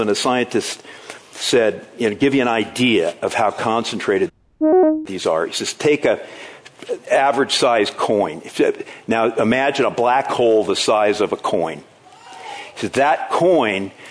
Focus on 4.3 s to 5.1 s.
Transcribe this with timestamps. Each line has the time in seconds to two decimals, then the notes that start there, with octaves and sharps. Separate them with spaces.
4.61 D#4
4.72 F#4
4.83 D#4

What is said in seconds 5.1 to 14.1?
these are. He says, take a average size coin. Now imagine a black hole the size of a coin. He that coin